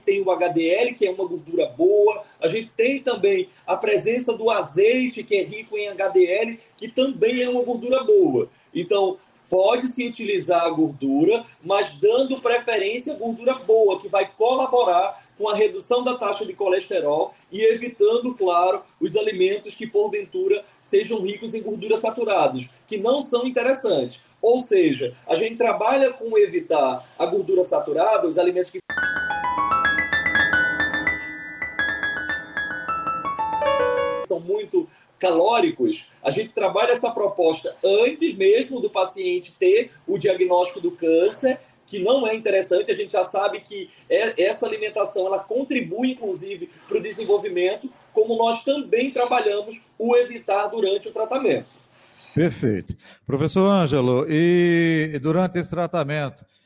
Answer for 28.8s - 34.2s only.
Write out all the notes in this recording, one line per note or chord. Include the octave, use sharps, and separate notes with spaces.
A6
F#6
G#6
F#6
G#5
B5
C#6
E6
G#6
B6
A6
B6
G#6
A6
F#6
A6
A6
B6
B6
G#6
A6
G#6
F#6
A6
G#6
F#6
E6
E6
C#6
A5
A5
D5
C#5
B4
C#5